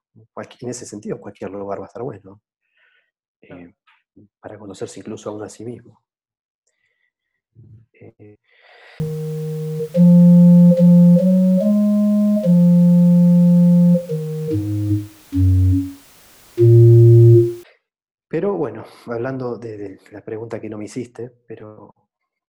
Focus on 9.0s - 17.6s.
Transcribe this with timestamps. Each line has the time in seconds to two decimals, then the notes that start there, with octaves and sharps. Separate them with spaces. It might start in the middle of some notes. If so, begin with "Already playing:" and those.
Already playing: D#3
9.96 F3
10.78 F3
11.20 F#3
11.61 G#3
12.45 F3
14.10 D#3
14.52 G#2
15.34 F#2
16.59 A#2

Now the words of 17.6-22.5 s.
pero bueno, hablando de, la pregunta que no me hiciste, pero